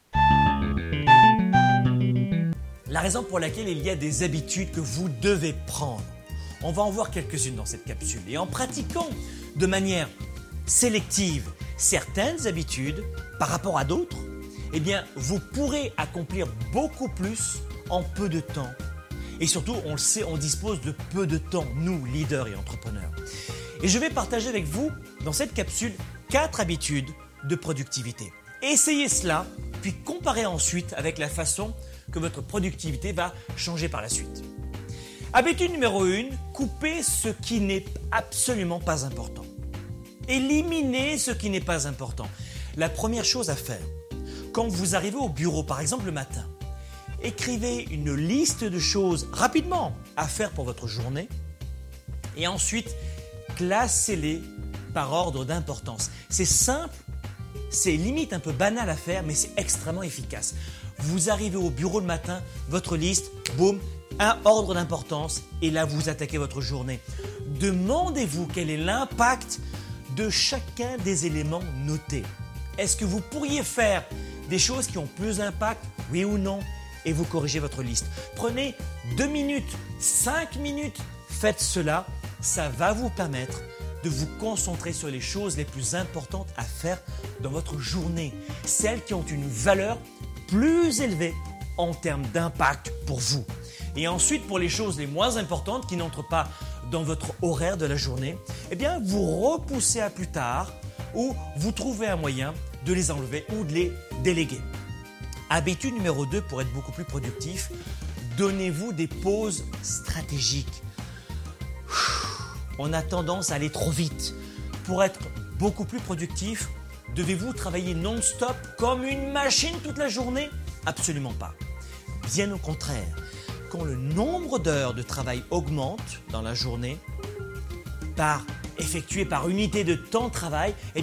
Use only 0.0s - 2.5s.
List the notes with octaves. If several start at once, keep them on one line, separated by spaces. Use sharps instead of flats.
C#2 A5
C#2
C#2
E2
E2
D3
B2 A5
A3
F#3
B2 G5
G3
B2
G3
G3
E3